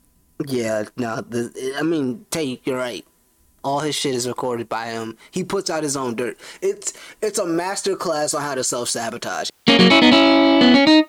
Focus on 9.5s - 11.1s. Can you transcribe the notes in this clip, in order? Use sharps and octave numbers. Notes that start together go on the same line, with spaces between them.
A#3 C#4
F#3 A#3
C#4 E4
B3 D#4
C#4 E4
B3
C#4
D#4